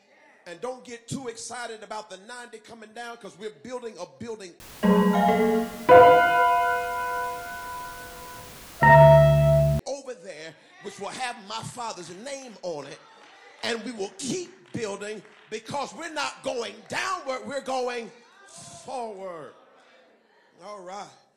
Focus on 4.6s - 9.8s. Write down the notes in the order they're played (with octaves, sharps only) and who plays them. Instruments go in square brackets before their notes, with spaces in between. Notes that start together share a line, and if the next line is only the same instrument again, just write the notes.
[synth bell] F#3 G3 A3 G#4 D#5
F5 G#5 F6
A#3 A4 D#5
[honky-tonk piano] B4 F5
[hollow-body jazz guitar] D2 A#5 [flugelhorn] E5